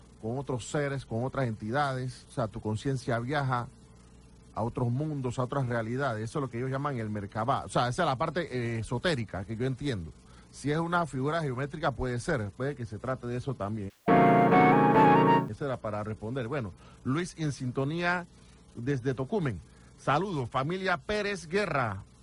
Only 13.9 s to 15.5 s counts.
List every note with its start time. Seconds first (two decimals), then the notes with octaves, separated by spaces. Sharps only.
14.08 C3 D#3 F#3 A3 C#4 F5
14.51 C3 D#3 F#3 A3 C#4 F#5
14.73 G#5
14.94 C3 D#3 F#3 A3 C#4 A5
15.05 G#5
15.15 A#5
15.26 A#5